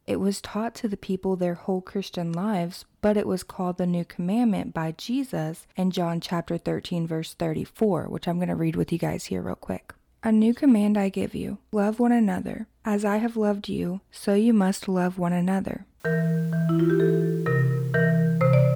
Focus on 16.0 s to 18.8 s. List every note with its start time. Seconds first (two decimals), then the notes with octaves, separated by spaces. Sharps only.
16.05 E3 A#4
16.53 E3
16.69 E4
16.79 F4
16.90 G4
17.00 E3 A4
17.46 C3 A#4
17.94 E3 A#4
18.41 C3 C5
18.53 D5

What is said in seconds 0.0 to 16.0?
It was taught to the people their whole Christian lives, but it was called the New Commandment by Jesus in John chapter 13, verse 34, which I'm going to read with you guys here real quick. A new command I give you love one another. As I have loved you, so you must love one another.